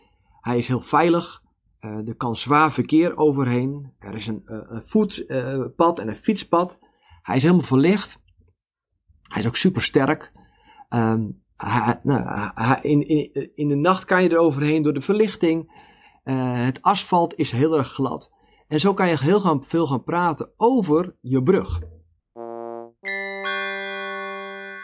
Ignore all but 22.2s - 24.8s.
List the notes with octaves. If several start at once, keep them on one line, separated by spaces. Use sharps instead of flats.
A#2
G3 A6 B6 C7
C#6 F#6 G6